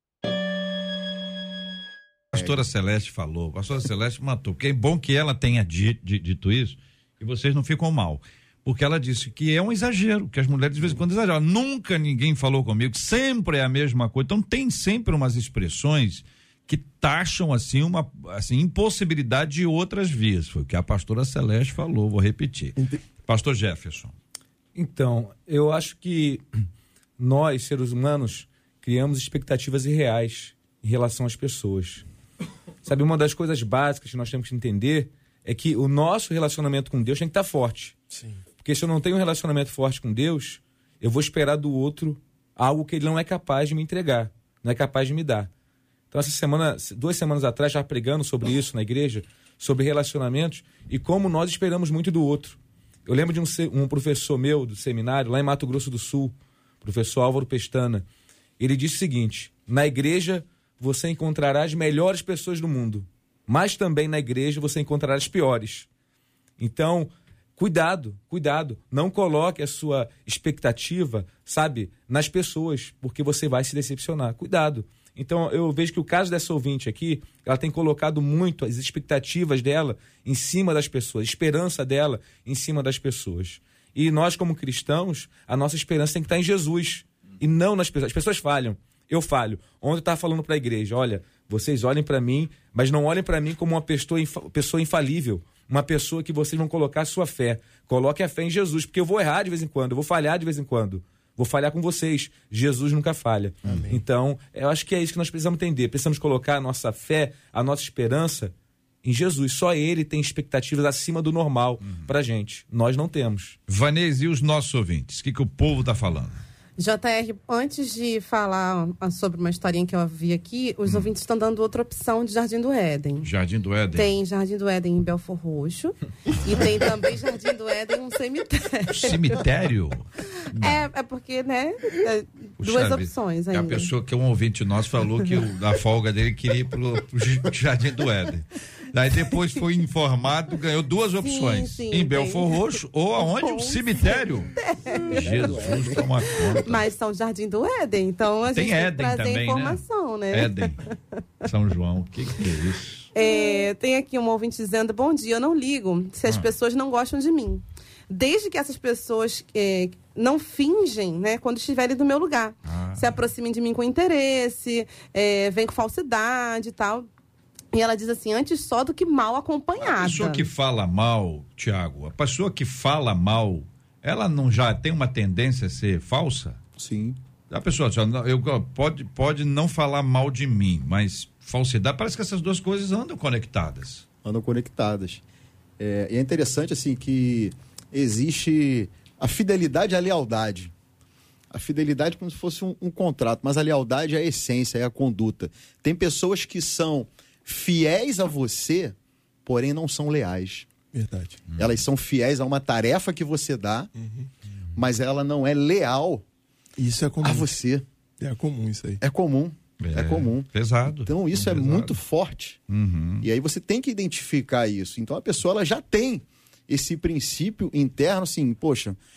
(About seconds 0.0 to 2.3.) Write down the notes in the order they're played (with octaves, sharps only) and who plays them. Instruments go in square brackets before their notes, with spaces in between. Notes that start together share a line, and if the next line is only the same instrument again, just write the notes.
[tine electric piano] F#3 [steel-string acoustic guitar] D5 [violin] G#6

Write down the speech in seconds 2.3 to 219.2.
pastora Celeste falou. A pastora Celeste matou. Porque é bom que ela tenha di- di- dito isso e vocês não ficam mal. Porque ela disse que é um exagero, que as mulheres de vez em quando exageram. Nunca ninguém falou comigo, sempre é a mesma coisa. Então tem sempre umas expressões que taxam assim uma assim, impossibilidade de outras vias. Foi o que a pastora Celeste falou, vou repetir. Pastor Jefferson. Então, eu acho que nós, seres humanos, criamos expectativas irreais em relação às pessoas. Sabe, uma das coisas básicas que nós temos que entender é que o nosso relacionamento com Deus tem que estar forte. Sim. Porque se eu não tenho um relacionamento forte com Deus, eu vou esperar do outro algo que ele não é capaz de me entregar, não é capaz de me dar. Então, essa semana, duas semanas atrás, já pregando sobre isso na igreja, sobre relacionamentos e como nós esperamos muito do outro. Eu lembro de um, um professor meu do seminário, lá em Mato Grosso do Sul, professor Álvaro Pestana. Ele disse o seguinte: na igreja você encontrará as melhores pessoas do mundo, mas também na igreja você encontrará as piores. Então, cuidado, cuidado. Não coloque a sua expectativa, sabe, nas pessoas, porque você vai se decepcionar. Cuidado. Então, eu vejo que o caso dessa ouvinte aqui, ela tem colocado muito as expectativas dela em cima das pessoas, a esperança dela em cima das pessoas. E nós, como cristãos, a nossa esperança tem que estar em Jesus e não nas pessoas. As pessoas falham. Eu falho. Ontem eu estava falando para a igreja: olha, vocês olhem para mim, mas não olhem para mim como uma pessoa, infa- pessoa infalível. Uma pessoa que vocês vão colocar a sua fé. Coloque a fé em Jesus, porque eu vou errar de vez em quando, eu vou falhar de vez em quando. Vou falhar com vocês. Jesus nunca falha. Então, eu acho que é isso que nós precisamos entender. Precisamos colocar a nossa fé, a nossa esperança em Jesus. Só Ele tem expectativas acima do normal pra gente. Nós não temos. Vanessa, e os nossos ouvintes? O que, que o povo tá falando? JR, antes de falar ah, sobre uma historinha que eu vi aqui, os ouvintes estão dando outra opção de Jardim do Éden. Jardim do Éden. Tem Jardim do Éden em Belfor Roxo e tem também Jardim do Éden um cemitério. Cemitério? É, é porque, né? é duas opções É a pessoa que um ouvinte nosso falou que o, a folga dele queria ir pro, pro Jardim do Éden. Daí depois foi informado, ganhou duas opções. sim, em tem. Belfor Roxo ou aonde? Um Um cemitério. Jesus, toma conta. Mas são Jardim do Éden, então a Tem gente tem que Éden trazer também, informação, né? Éden. São João, o que, que é isso? É, tem aqui um ouvinte dizendo: Bom dia, eu não ligo se as Ah. pessoas não gostam de mim. Desde que essas pessoas é, não fingem, né, quando estiverem do meu lugar. Ah. Se aproximem de mim com interesse, é, vem com falsidade e tal. E ela diz assim: antes só do que mal A acompanhada. pessoa que fala mal, Tiago, a pessoa que fala mal, ela não já tem uma tendência a ser falsa? Sim. A pessoa eu, pode, pode não falar mal de mim, mas falsidade, parece que essas duas coisas andam conectadas. andam conectadas. É, e é interessante assim que existe a fidelidade e a lealdade. A fidelidade é como se fosse um, um contrato, mas a lealdade é a essência, é a conduta. Tem pessoas que são fiéis a você, porém não são leais. Verdade. Elas são fiéis a uma tarefa que você dá, mas ela não é leal Isso é comum. a você. É comum isso aí. É comum. É, comum. Pesado. Então isso é Pesado. muito forte. Uhum. E aí você tem que identificar isso. Então a pessoa ela já tem esse princípio interno, assim, poxa,